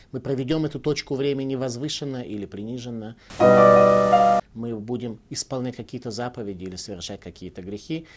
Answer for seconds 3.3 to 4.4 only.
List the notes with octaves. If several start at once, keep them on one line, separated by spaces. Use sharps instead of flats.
B1 B2 G3 B3 D#5
D5
D#5
F5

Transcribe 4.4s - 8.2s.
Мы будем исполнять какие-то заповеди или совершать какие-то грехи.